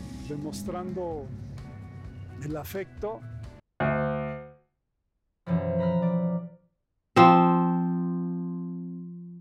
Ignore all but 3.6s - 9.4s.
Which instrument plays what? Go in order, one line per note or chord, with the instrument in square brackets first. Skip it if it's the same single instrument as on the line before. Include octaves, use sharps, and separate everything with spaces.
[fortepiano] D2
[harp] F#2 B2 E3 F3
B4 A#5 B5 F6
D5
[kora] F3 C4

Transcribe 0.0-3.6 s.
demostrando el afecto